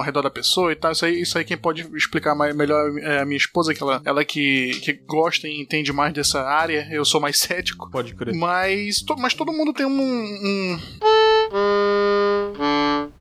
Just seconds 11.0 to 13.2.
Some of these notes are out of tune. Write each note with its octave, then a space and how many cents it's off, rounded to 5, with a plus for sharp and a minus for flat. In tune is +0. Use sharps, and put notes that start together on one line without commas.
A4 -5
G#3 -40
D3 -15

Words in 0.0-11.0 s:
redor da pessoa e tal. Isso aí, isso aí quem pode explicar mais, melhor é a minha esposa, que ela, ela que, que gosta e entende mais dessa área. Eu sou mais cético. Pode crer. Mas, to- mas todo mundo tem um, um-